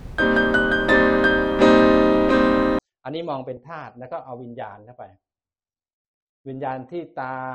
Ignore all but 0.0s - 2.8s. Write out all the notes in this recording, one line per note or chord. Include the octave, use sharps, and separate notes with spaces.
A#2 G3 C4 D#4 G6
G6
F#6
G6
A#2 G3 C4 D#4 A6
G6
A#2 G3 C4 D#4
A#2 G3 C4 D#4